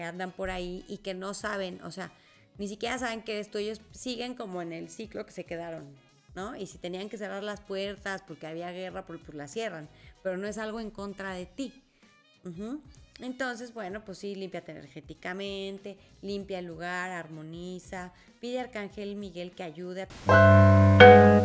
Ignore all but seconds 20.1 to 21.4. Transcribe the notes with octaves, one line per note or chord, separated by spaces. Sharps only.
G2 C5 E5 F#6
G#3 B4 F#5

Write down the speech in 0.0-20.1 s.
andan por ahí y que no saben, o sea, ni siquiera saben que esto, ellos siguen como en el ciclo que se quedaron, ¿no? Y si tenían que cerrar las puertas porque había guerra, pues, pues las cierran, pero no es algo en contra de ti. Entonces, bueno, pues sí, límpiate energéticamente, limpia el lugar, armoniza, pide a Arcángel Miguel que ayude a